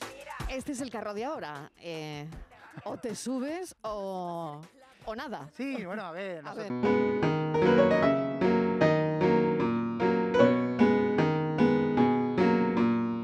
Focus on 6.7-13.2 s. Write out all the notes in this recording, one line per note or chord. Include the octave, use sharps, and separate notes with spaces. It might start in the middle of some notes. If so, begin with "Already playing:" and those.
Already playing: B2
G#3 B3
D#3
A#4
F#3 A#3 B4
C#5
D#5
C#3 E5
F#3 A#3
D#3 D#5
F#3 A#3
A#2
F#3 A#3
B4
B2 C#5
G#3 B3
D#3
G#3 B3
B2 G#4
F#3 A#3
A#2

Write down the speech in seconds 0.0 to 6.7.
Este es el carro de ahora. eh, o te subes o, o nada. Sí, bueno, a ver, A ver.